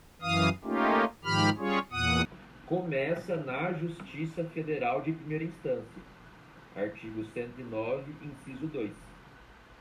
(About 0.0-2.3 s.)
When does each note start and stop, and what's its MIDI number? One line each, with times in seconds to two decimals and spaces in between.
0.22 0.49 42
0.22 0.49 52
0.22 0.49 77
0.22 0.49 87
0.64 1.05 57
0.64 1.05 58
0.64 1.05 61
0.64 1.05 63
0.64 1.05 65
0.64 1.05 67
1.25 1.50 44
1.25 1.50 51
1.25 1.50 53
1.25 1.50 67
1.25 1.50 83
1.25 1.50 89
1.58 1.79 55
1.58 1.79 61
1.58 1.79 65
1.58 1.79 68
1.58 1.79 73
1.92 2.22 40
1.92 2.22 46
1.92 2.22 78
1.92 2.22 87